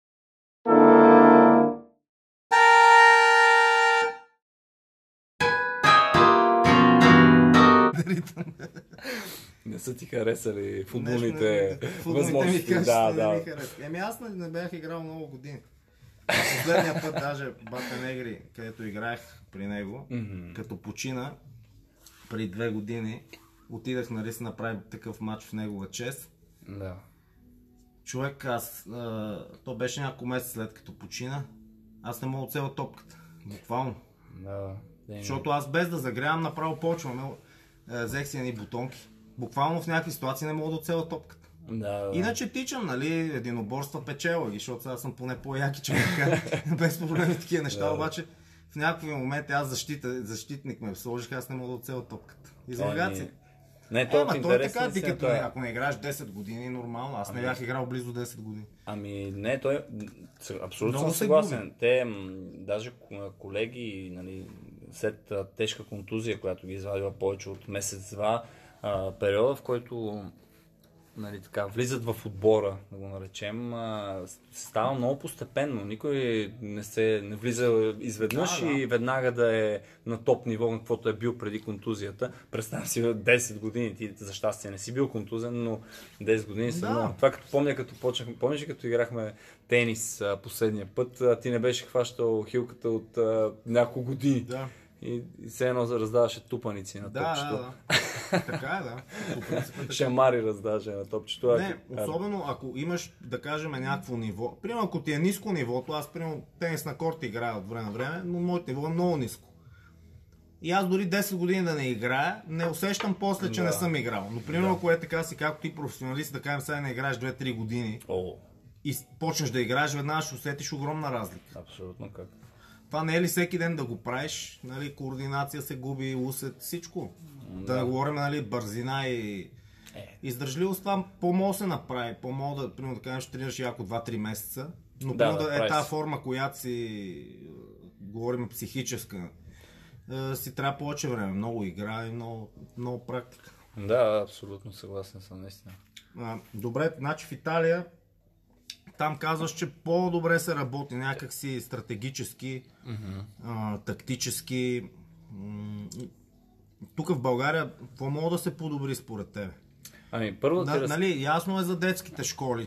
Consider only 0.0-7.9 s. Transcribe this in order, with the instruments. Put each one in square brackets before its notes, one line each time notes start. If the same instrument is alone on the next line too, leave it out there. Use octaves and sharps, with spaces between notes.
[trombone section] G#1 D3 A#3 D4 E4 A4
[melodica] A#4 G5 A5 A#5
[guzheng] B4 G#5
G#4 C#5 D#5 E5 G5 G#5
A#3 E4 F4 G4 B4
B2 F3 F#3 C#4 F4
G2 B2 E3 F#4 F5 A#5
F#4 G4 A4 A#4 D#5 E5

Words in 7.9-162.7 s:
да ритам. Не са ти харесали футболните възможности. Да, да. Еми аз не, не бях играл много години. Последния път даже Бата Негри, където играех при него, като почина, при две години, отидах нали си направи такъв матч в негова чест. Да. Човек, аз, а, то беше няколко месеца след като почина, аз не мога да цела топката. Буквално. Да. Защото аз без да загрявам, направо почваме. Е, Взех си едни бутонки. Буквално в някакви ситуации не мога да оцеля топката. Да, да. Иначе тичам, нали, единоборства печела ги, защото сега съм поне по-яки човека. без проблеми такива неща, Да. обаче в някакви моменти аз защита, защитник ме сложих, аз не мога да оцеля топката. Излагаци. Не, Е, то е той е така, ти като не, е. ако не играеш 10 години, нормално. Аз не бях играл близо 10 години. Ами не, той с- абсолютно Много съм съгласен. губи. Те, м, даже ко- колеги, нали, след тежка контузия, която ги извадила повече от месец-два, периода, в който нали, така, влизат в отбора, да го наречем, а, става много постепенно. Никой не, се, не влиза изведнъж Да, да. и веднага да е на топ ниво, на каквото е бил преди контузията. Представям си 10 години, ти за щастие не си бил контузен, но 10 години са Да. много. Това като помня, като почнахме, помниш като играхме тенис а, последния път, а, ти не беше хващал хилката от а, няколко години. Да. И, и все едно раздаваше тупаници на Да, топчето. да, да. така е, да. Така. Шамари раздаваше на топчето. Не, а, особено ако имаш, да кажем, някакво ниво. Примерно, ако ти е ниско нивото, аз, примерно, тенис на корт играя от време на време, но моето ниво е много ниско. И аз дори 10 години да не играя, не усещам после, че Да. не съм играл. Но, примерно, ако е така си, както ти професионалист, да кажем, сега не играеш 2-3 години О, и почнеш да играеш, веднага ще усетиш огромна разлика. абсолютно как. Това не е ли всеки ден да го правиш? Нали, координация се губи, усет, всичко. Да, не говорим, нали, бързина и Е. издържливост. Това по-мога да се направи. По-мога да, примерно, да кажем, ще тренираш яко 2-3 месеца. Но Да, да, да, е тази форма, която си е, говорим психическа, е, си трябва повече време. Много игра и много, много практика. Да, абсолютно съгласен съм, наистина. А, добре, значи в Италия там казваш, че по-добре се работи някакси стратегически, а, тактически. Тук в България, какво мога да се подобри според тебе? Ами, първо да, раз... нали, ясно е за детските школи,